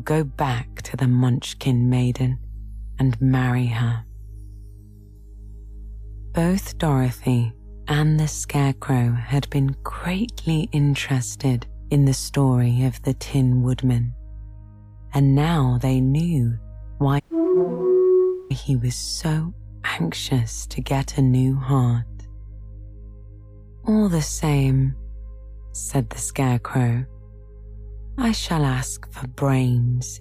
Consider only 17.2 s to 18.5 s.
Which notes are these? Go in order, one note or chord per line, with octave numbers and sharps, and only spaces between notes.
E4
F#4
F3
B3
F#4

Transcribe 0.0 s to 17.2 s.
go back to the Munchkin maiden and marry her. Both Dorothy and the Scarecrow had been greatly interested in the story of the Tin Woodman and now they knew why